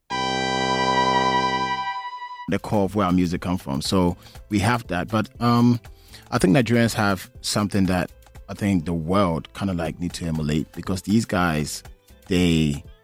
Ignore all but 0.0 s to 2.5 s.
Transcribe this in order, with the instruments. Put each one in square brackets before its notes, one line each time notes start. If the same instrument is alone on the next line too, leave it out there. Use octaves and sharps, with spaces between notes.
[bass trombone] C2 [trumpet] G5 [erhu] B5